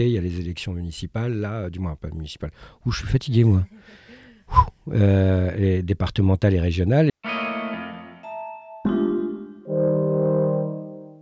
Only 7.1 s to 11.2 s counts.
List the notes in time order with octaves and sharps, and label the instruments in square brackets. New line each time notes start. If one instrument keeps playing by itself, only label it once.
[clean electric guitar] A3 A#3 E4 C#5 D#5
F2
[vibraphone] E5 A5 A#5
[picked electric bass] G#3 A3 B3 [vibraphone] D4 F4 G4
[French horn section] D#3 G3 C5